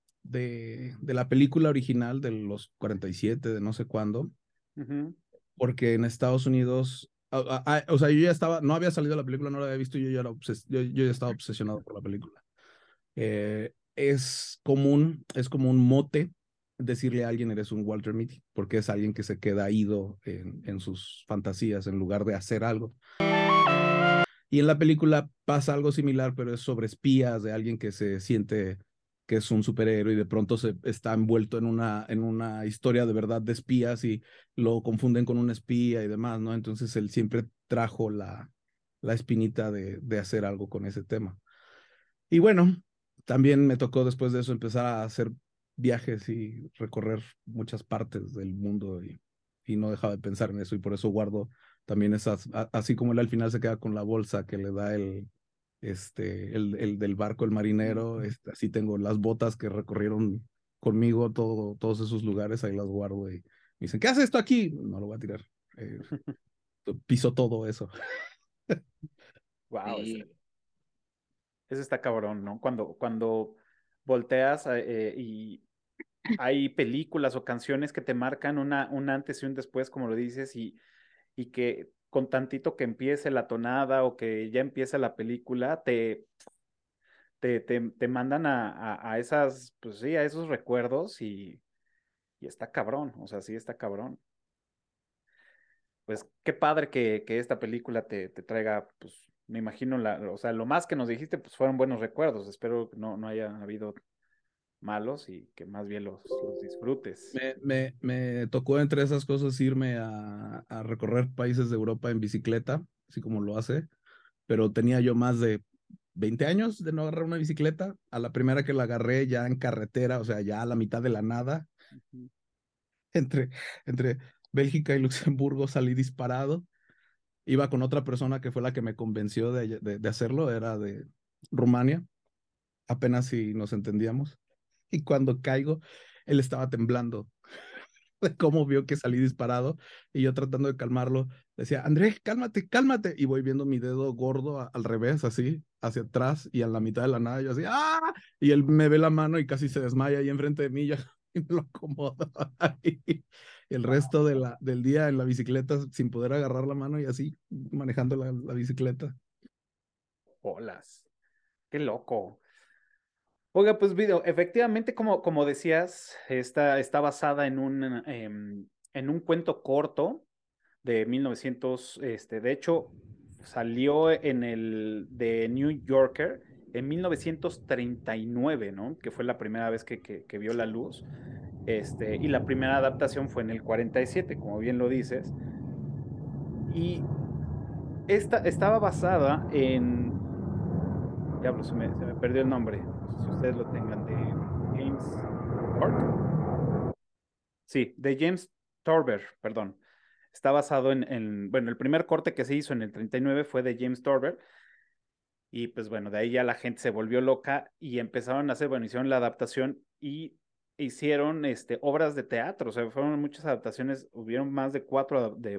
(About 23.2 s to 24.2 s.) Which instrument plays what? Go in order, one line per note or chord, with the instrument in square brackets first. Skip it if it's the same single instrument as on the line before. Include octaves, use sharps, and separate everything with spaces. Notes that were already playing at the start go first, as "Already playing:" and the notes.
Already playing: [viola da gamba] E3 G3
[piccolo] A5
C#6
[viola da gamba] D3 F3 [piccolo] E5
[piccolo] F5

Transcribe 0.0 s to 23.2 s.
de, de la película original de los 47, de no sé cuándo. Porque en Estados Unidos, o sea, yo ya estaba, no había salido la película, no la había visto, yo ya, era yo, yo, ya estaba obsesionado por la película. Eh, es común, es como un mote decirle a alguien eres un Walter Mitty, porque es alguien que se queda ido en, en sus fantasías en lugar de hacer algo.